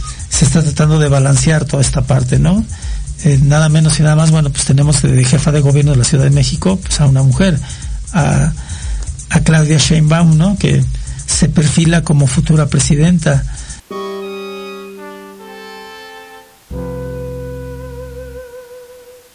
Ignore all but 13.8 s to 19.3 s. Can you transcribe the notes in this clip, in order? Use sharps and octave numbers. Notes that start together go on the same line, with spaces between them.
G3 E4 D#5 C#6
C#4 D#6
D4
C4 A4
C2 C3 F3 B4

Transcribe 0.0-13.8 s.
se está tratando de balancear toda esta parte, ¿no? Eh, nada menos y nada más, bueno, pues tenemos de jefa de gobierno de la Ciudad de México, pues a una mujer, a, a Claudia Sheinbaum, ¿no? Que se perfila como futura presidenta,